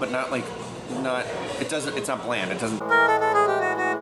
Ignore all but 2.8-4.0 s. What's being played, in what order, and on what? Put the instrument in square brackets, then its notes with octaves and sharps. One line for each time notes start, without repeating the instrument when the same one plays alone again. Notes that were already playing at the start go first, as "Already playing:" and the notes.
Already playing: [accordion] A2 E3 G#3
[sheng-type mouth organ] A#4
A4
A4
G#4
G4
F#4
F#4